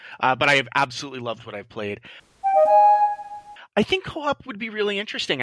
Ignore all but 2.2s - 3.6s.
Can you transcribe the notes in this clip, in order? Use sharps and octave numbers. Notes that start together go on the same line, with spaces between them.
G5
D#5
G#5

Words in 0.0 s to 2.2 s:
Uh, but I have absolutely loved what I've played.